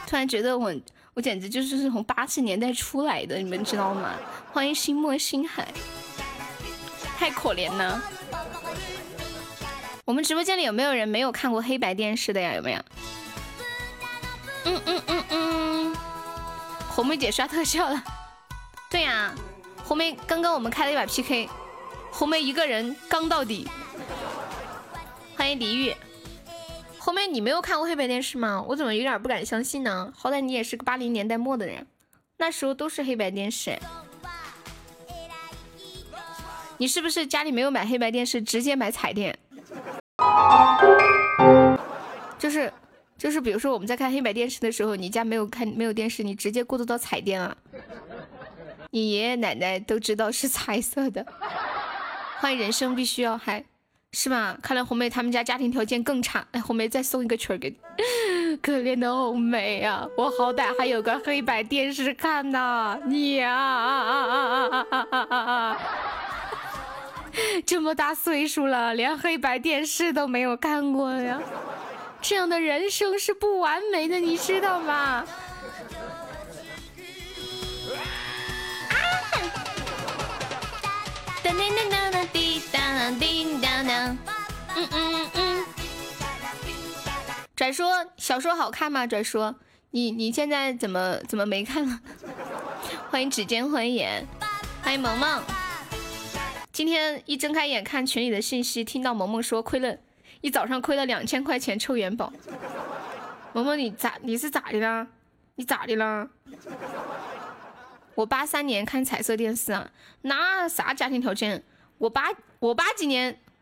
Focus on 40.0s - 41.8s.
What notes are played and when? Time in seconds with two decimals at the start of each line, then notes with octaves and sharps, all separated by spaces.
40.19 G#5 B5 D#6
40.36 G#5 A5 C#6 D#6
40.50 G5 A5 A#5 C6 D#6
40.79 G#4 C#5 F5 G5 G6
40.99 D6 D#6 C7 D7 D#7
41.39 F1 C4 G4 A5